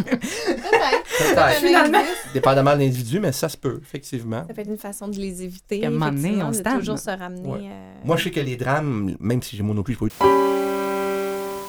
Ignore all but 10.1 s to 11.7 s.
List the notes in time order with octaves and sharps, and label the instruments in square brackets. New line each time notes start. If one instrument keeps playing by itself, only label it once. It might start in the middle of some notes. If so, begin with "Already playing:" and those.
[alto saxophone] G3 [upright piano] C#4 G4 [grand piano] B5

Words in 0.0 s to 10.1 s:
Peut-être. Finalement. Dépendamment de l'individu, mais ça se peut, effectivement. Ça peut être une façon de les éviter. Qu'à un moment donné, effectivement, on de se toujours se ramener. Ouais. euh, Moi, je sais que les drames, même si moi non plus, j'ai pas eu